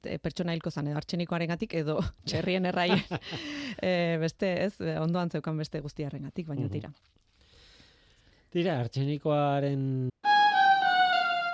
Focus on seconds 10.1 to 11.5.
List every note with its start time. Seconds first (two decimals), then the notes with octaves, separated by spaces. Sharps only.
10.26 G#5
10.55 G5
10.85 F#5
11.13 F5